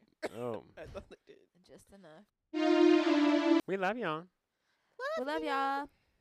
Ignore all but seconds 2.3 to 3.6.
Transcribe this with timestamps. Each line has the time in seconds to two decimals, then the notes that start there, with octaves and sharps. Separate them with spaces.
2.52 D#4 F4
2.96 D4 E4